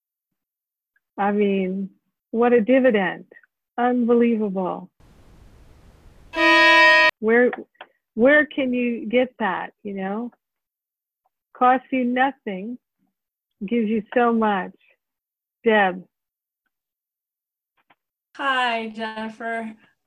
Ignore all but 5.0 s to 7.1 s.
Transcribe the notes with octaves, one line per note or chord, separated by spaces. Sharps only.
E4 D#5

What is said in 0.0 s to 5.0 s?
I mean, what a dividend. Unbelievable.